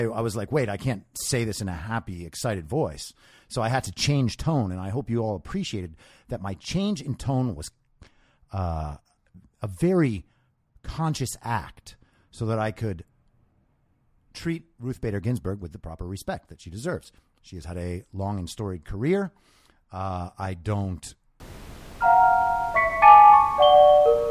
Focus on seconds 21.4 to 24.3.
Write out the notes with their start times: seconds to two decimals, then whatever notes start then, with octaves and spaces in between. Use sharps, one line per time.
22.01 F5 F#5 A#5 F6
22.74 E5 C#6 B6 C#7
23.02 G#5 A5 D6 A6 C#7 D#7
23.33 C#6
23.58 D5 F#5 C#6 G7
24.06 A#4